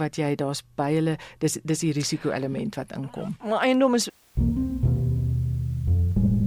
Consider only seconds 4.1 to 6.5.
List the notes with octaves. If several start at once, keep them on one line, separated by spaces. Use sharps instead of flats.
B1 E2 A#3
C4
D#2 B2
F2
E1 A2 G3 G#3